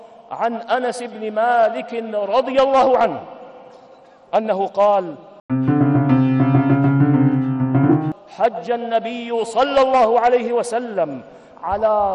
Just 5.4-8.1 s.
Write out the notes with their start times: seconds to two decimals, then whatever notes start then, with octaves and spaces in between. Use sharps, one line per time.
5.50 C3
5.68 D3
5.80 C#3
5.95 C#3
6.09 C3
6.40 C#3
6.54 C#3
6.70 C#3
6.84 C#3
7.00 D3
7.14 C3
7.60 C3
7.74 C#3
7.83 D3
7.89 D#3